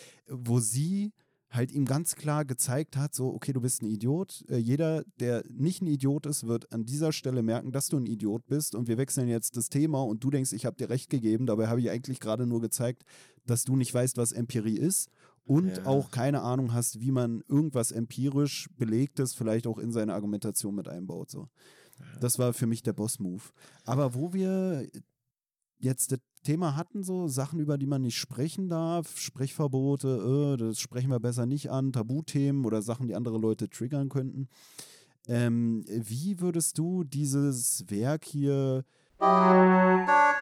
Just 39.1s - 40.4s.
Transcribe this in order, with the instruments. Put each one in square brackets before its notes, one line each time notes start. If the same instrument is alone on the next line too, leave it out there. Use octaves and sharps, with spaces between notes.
[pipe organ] F#3 [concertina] E4 G4 D#5
[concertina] A5
[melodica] D4 C#5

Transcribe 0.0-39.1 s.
wo sie halt ihm ganz klar gezeigt hat, so, okay, du bist ein Idiot. Äh, jeder, der nicht ein Idiot ist, wird an dieser Stelle merken, dass du ein Idiot bist und wir wechseln jetzt das Thema und du denkst, ich habe dir recht gegeben. Dabei habe ich eigentlich gerade nur gezeigt, dass du nicht weißt, was Empirie ist und ja. auch keine Ahnung hast, wie man irgendwas empirisch belegtes vielleicht auch in seine Argumentation mit einbaut. So. Das war für mich der Boss-Move. Aber wo wir jetzt das Thema hatten, so Sachen, über die man nicht sprechen darf, Sprechverbote, äh, das sprechen wir besser nicht an, Tabuthemen oder Sachen, die andere Leute triggern könnten. Ähm, wie würdest du dieses Werk hier